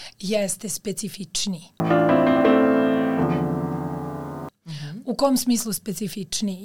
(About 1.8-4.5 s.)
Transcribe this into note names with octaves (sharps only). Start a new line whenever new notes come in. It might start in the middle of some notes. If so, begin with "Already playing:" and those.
Already playing: A1 A2 E3
D4 F4
C4 E4
C4
D4
A3 C4
E2 D3 F3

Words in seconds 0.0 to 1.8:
jeste specifičniji.